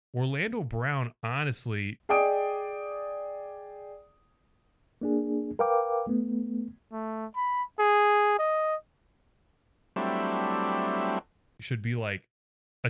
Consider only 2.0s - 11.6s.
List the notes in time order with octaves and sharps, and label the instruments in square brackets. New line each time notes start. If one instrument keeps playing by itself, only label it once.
[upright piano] G#4 D5 D#5 G5 D#6 D7
[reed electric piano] A#3 D4 G#4
A#4 B4 F5 G5 D6
A3 B3
[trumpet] A3
B5
G#4
D#5
[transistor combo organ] F#3 G3 A3 C4 D4 E4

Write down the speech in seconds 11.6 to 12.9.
should be like a